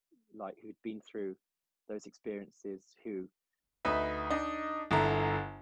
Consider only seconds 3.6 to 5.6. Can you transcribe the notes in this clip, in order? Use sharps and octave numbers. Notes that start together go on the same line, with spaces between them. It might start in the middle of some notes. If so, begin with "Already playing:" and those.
D2 D#4 B4 E5
D4 D#4 D#5
G1 D3 E4 A#5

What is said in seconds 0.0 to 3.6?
like, who'd been through those experiences, who,